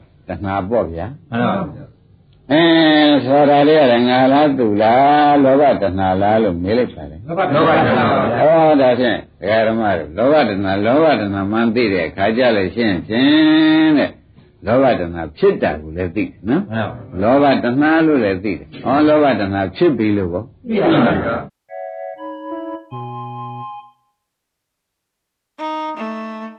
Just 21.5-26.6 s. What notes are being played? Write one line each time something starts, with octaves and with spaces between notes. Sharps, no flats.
C#5 E5 F#5
D#4 C#5 B5
E4
B2 G#5 C6
D#4
A3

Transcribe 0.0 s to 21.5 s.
တဏှာပေါ့ဗျာမှန်ပါဗျာအဲခြာရာလေးကလည်းငါလားသူလားလောဘတဏှာလားလို့မေးလိုက်ပါတယ်လောဘလောဘတဏှာပါဗျာဟောဒါဖြင့်ဒကာဓမ္မတို့လောဘတဏှာလောဘတဏှာမှန်သိတဲ့အခါကြလို့ရှင်းဖြင့်တဲ့လောဘတဏှာဖြစ်တာကိုလည်းသိတယ်နော်မှန်ပါလောဘတဏှာလို့လည်းသိတယ်။ဟောလောဘတဏှာဖြစ်ပြီလို့ပေါ့ပြရပါဗျာ။